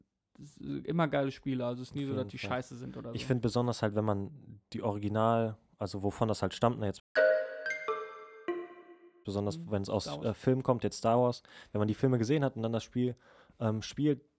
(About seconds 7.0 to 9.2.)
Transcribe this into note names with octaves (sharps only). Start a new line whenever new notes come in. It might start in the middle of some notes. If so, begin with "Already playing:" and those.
A#4 C5 D#5 F#6 G#6
G6 C7
A4 D6
F4